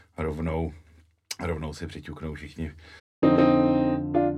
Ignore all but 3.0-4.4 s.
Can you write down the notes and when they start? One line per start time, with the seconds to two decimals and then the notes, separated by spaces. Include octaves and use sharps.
3.22 F2 D3 F3 C4 D#4
3.38 C4 D#4
4.14 D4 F4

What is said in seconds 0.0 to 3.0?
rovnou, rovnou si přiťuknou všichni